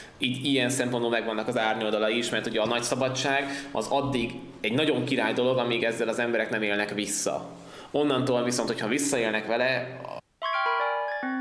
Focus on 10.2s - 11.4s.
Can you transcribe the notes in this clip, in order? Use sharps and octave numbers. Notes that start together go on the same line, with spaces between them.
E5 C6 C#6 G#6
G5 F6 D7
A#4 B5
D5 G#5
G#6 A6
C4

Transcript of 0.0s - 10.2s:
így ilyen szempontból megvannak az árnyoldalai is, mert ugye a nagy szabadság az addig egy nagyon király dolog, amíg ezzel az emberek nem élnek vissza. Onnantól viszont, hogyha visszaélnek vele,